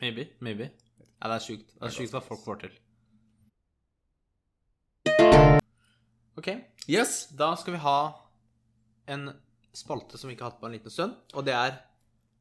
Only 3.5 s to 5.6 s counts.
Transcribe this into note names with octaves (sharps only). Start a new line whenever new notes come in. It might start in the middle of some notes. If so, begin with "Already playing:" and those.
D#5
A3 F4
F1 D3 A4 A#4